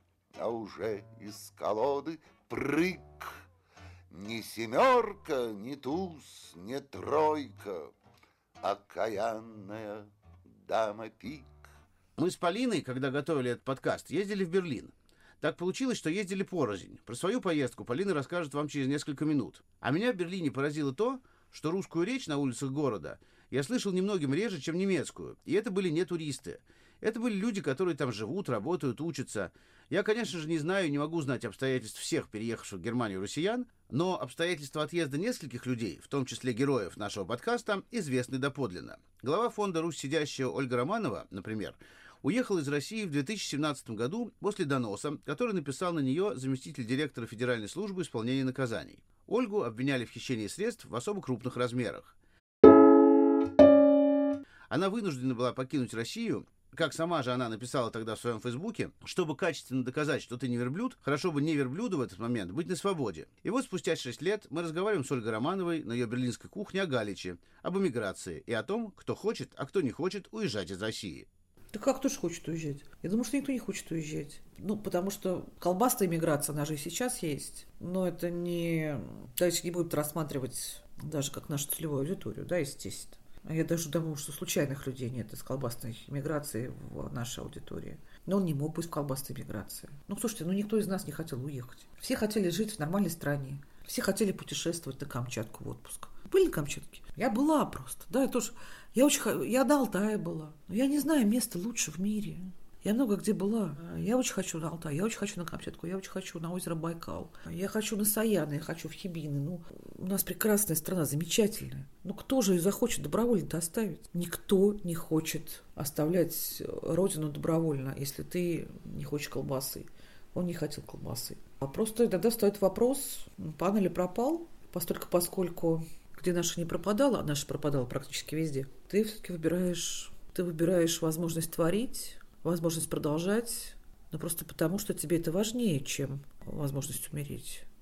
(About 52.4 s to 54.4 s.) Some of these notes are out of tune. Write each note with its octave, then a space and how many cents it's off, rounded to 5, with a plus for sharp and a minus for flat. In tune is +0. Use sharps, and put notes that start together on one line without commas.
C#4 -10 E4 +0 G#4 +45
C#4 +0 D5 +10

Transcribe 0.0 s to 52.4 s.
а уже из колоды прыг. Ни семерка, ни туз, ни тройка, окаянная дама пик. Мы с Полиной, когда готовили этот подкаст, ездили в Берлин. Так получилось, что ездили порознь. Про свою поездку Полина расскажет вам через несколько минут. А меня в Берлине поразило то, что русскую речь на улицах города я слышал немногим реже, чем немецкую. И это были не туристы. Это были люди, которые там живут, работают, учатся. Я, конечно же, не знаю и не могу знать обстоятельств всех переехавших в Германию россиян, но обстоятельства отъезда нескольких людей, в том числе героев нашего подкаста, известны доподлинно. Глава фонда «Русь сидящая» Ольга Романова, например, уехал из России в 2017 году после доноса, который написал на нее заместитель директора Федеральной службы исполнения наказаний. Ольгу обвиняли в хищении средств в особо крупных размерах.